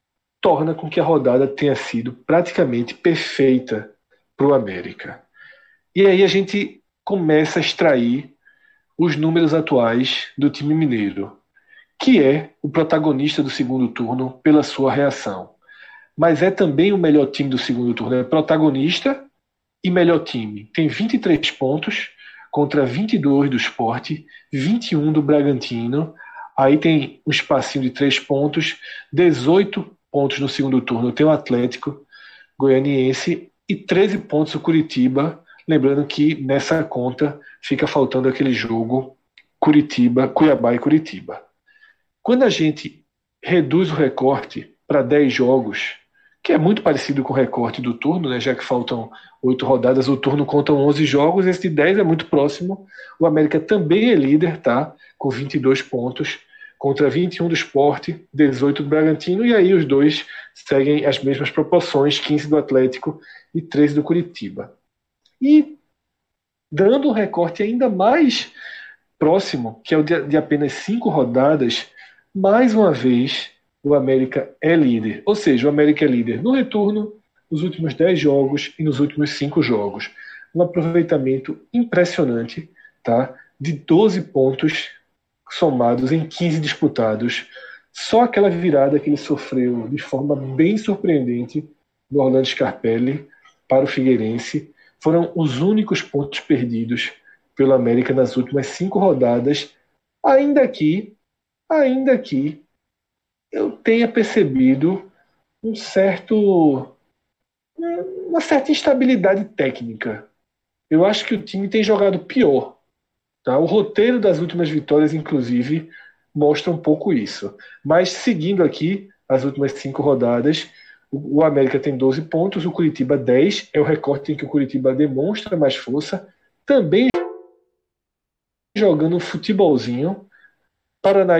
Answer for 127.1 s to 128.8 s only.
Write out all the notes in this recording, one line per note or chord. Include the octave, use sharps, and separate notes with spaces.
F4 F#4 A4 B4 C5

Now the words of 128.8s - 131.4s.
jogando um futebolzinho. Paraná